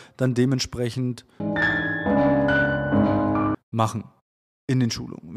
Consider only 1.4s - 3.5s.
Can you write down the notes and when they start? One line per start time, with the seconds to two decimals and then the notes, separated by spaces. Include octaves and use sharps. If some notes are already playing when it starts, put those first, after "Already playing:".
Already playing: G#2 E3 G#3 D4
1.56 A6
1.62 G#6
2.06 C#2 C#3 G#3 B3 D4
2.48 F#6
2.92 G#1 G#2 G#3
3.35 D6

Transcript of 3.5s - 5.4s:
machen in den Schulungen.